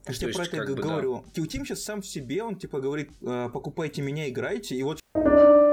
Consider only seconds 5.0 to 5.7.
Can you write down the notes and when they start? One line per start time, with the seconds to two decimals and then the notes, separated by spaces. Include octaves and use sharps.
5.15 D#4
5.25 D4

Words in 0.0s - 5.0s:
Я же тебе про это говорю. Да. Kill Team сейчас сам в себе, он, типа, говорит, «Э, покупайте меня, играйте, и вот